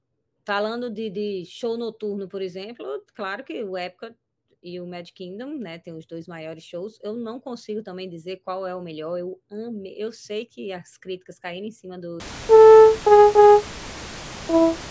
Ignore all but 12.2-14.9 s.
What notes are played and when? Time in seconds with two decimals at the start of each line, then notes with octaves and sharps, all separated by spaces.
12.50 A4
13.07 G#4
13.35 G#4
14.49 E4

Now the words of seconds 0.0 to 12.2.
falando de, de show noturno, por exemplo, claro que o Epcot e o Mad Kingdom, né, tem os dois maiores shows, eu não consigo também dizer qual é o melhor, eu amo, eu sei que as críticas caíram em cima do